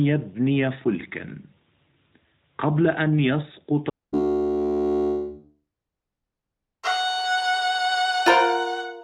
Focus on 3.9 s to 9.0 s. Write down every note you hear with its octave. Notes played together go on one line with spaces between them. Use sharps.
D2
F#5
F4 A#4 C5